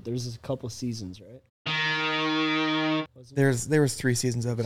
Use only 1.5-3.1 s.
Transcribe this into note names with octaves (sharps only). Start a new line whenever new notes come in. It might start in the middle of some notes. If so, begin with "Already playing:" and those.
D#3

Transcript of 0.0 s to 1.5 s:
There was a couple seasons, right?